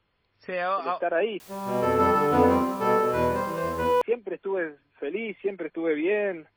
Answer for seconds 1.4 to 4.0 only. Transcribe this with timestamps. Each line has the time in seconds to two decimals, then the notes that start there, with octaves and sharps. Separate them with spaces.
1.49 G3
1.65 B2
1.82 F2 A4
1.98 G3 A4
2.14 D3 A4
2.31 F2 B3
2.47 G3 C4
2.64 G3
2.80 B2 A4
2.97 B2
3.13 E2 B4
3.29 G3
3.34 C5
3.46 E3
3.56 C5
3.62 E2
3.78 B4